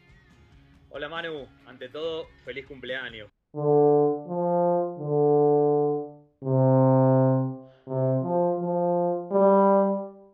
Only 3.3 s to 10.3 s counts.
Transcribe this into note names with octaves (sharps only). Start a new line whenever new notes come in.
D3
F3
D3
C3
C3
F3
F3
G3